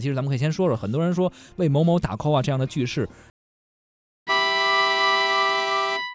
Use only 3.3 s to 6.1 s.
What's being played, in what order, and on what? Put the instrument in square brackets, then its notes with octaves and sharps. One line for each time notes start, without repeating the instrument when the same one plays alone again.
[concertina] G4 E5 D6 [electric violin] B5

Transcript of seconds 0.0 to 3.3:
其实咱们可以先说说，很多人说为某某打 call 啊这样的句式。